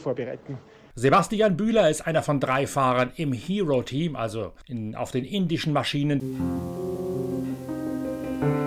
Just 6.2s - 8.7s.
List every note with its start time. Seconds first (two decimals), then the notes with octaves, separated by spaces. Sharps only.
6.21 C3
6.39 F2
6.57 F2
6.76 F#3
6.95 F#3
7.13 C3
7.32 C4
7.50 C4
7.69 D#4
7.87 C4
8.05 C4
8.24 C4
8.42 D3